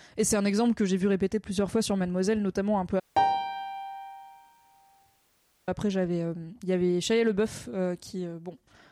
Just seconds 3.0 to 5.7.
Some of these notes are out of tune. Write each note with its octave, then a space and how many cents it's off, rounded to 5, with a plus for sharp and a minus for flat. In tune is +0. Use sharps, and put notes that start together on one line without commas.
G5 +0 A#5 +0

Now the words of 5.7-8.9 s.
après, j'avais, euh, il y avait Shia LeBeouf euh, qui, euh, bon,